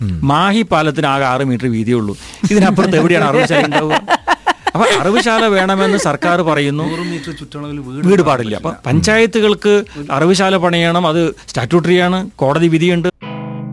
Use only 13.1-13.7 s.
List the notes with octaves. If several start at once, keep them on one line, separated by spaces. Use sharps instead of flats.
C3 D#3 G#3 B4